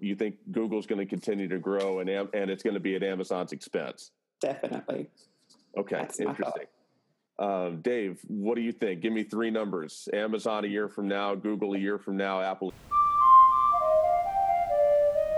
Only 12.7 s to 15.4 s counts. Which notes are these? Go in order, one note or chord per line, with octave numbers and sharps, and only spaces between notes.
D6
C6
D6
F5
D#5
F5
G5
F5
D5
D#5